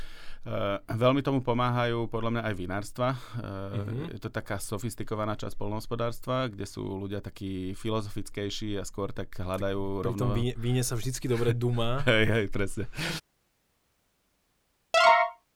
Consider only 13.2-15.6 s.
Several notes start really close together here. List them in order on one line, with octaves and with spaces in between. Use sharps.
E5 F5 C6 C#6 A#5